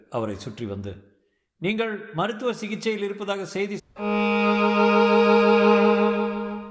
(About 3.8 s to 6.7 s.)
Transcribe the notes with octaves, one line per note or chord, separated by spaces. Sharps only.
G#3 A#4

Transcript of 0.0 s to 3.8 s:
அவரை சுற்றி வந்து நீங்கள் மருத்துவ சிகிச்சையில் இருப்பதாக செய்தி